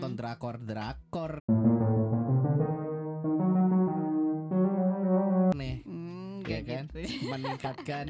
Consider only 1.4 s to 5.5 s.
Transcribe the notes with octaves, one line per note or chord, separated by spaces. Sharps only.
A2
A#2
A2
A2
A#2
C3
D3
D#3
D#3
F#3
F#3
F#3
D#3
F#3
G3
F#3
G3
F#3
G3
F#3